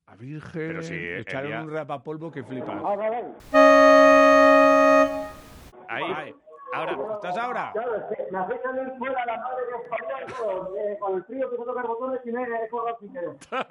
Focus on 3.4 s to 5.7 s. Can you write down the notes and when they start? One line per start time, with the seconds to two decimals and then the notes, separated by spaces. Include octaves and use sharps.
3.54 C#4 D#5